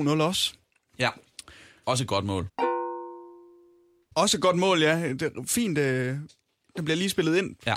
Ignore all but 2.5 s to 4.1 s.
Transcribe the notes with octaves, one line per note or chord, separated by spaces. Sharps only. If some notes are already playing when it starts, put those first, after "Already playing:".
F4 B4 G5 A#5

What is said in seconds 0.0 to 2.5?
også. Ja, også et godt mål.